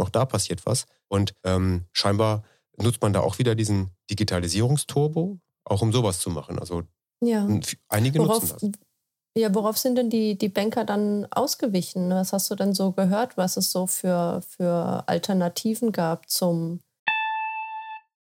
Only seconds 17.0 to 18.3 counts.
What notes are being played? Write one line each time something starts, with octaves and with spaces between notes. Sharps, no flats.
A5